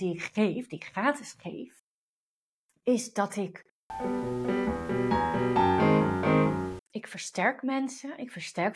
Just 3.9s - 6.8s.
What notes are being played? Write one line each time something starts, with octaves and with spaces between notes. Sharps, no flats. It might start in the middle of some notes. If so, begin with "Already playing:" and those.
Already playing: G5 A5
G3 B3
B2
G3 B3
E2
B2 G3
E2 G#5 A#5
B2 G3
F#2 G5 A5
D#3 G#3 C4
F#2
D#3 G#3 C4
F#2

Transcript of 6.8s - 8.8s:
ik versterk mensen, ik versterk